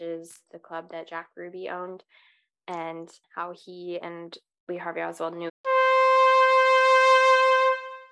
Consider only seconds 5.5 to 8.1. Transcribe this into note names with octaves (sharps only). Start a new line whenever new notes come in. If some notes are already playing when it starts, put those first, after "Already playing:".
C5